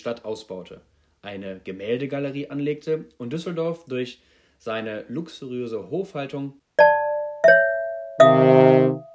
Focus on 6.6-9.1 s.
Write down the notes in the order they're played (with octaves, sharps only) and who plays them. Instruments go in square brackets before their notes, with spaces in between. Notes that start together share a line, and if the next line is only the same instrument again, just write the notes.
[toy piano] D5 A5
C#5 E5
[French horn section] C3 D#3 [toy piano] E5 F5 D#6